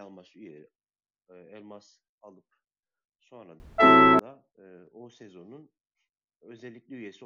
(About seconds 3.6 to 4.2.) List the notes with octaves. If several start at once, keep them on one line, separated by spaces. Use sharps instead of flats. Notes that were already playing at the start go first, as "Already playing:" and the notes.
C3 F#3 C4 E4 A4 E5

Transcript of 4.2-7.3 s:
da e, o sezonun özellikli üyesi